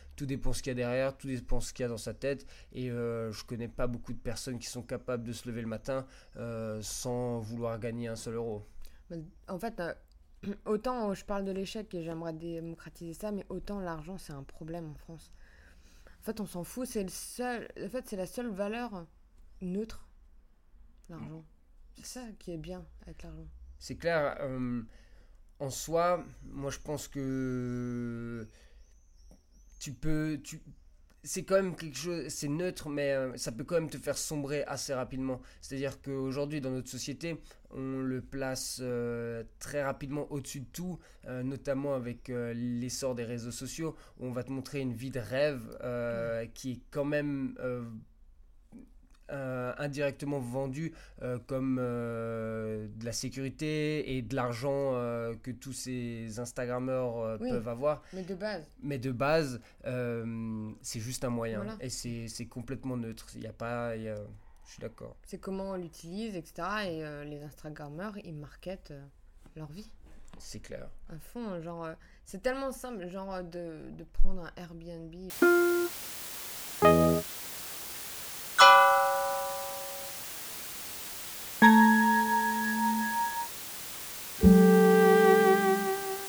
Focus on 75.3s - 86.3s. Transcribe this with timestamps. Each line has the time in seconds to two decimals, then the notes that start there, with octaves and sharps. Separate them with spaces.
75.42 F4
76.82 E2 G#4 D#5
78.59 C#5 G5 B5 D6 E6 F#6
81.62 A3 A#5 G#6
84.43 F#3 G#3 G4 A4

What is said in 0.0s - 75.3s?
tout dépend ce qu'il y a derrière, tout dépend ce qu'il y a dans sa tête. Et euh, je connais pas beaucoup de personnes qui sont capables de se lever le matin euh, sans vouloir gagner un seul euro. Mais, En fait, euh, autant euh, je parle de l'échec et j'aimerais démocratiser ça, mais autant l'argent, c'est un problème en France. En fait, on s'en fout. C'est le seul. En fait, c'est la seule valeur neutre. L'argent. C'est ça qui est bien avec l'argent. C'est clair, en soi, moi je pense que tu peux. Tu, c'est quand même quelque chose, c'est neutre, mais euh, ça peut quand même te faire sombrer assez rapidement. C'est-à-dire qu'aujourd'hui, dans notre société, on le place euh, très rapidement au-dessus de tout, euh, notamment avec l'essor des réseaux sociaux, où on va te montrer une vie de rêve qui est quand même euh, indirectement vendue euh, comme euh, de la sécurité et de l'argent que tous ces Instagrammeurs Oui. peuvent avoir. Mais de base. Mais de base, c'est juste un moyen. Voilà. Et c'est c'est complètement neutre. Il n'y a pas. il y a- Je suis d'accord. C'est comment on l'utilise, etc. Et les Instagrammeurs, ils marketent leur vie C'est clair. à fond. Genre, c'est tellement simple, genre de, de prendre un Airbnb